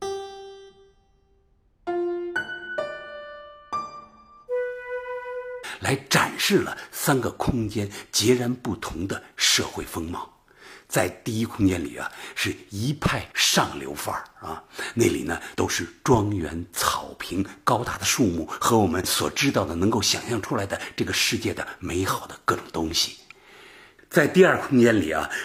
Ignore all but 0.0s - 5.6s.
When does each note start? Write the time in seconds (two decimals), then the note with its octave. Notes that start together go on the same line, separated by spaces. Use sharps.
0.02 G4
1.87 F4
2.36 F#6
2.78 D5
3.73 D6
4.49 B4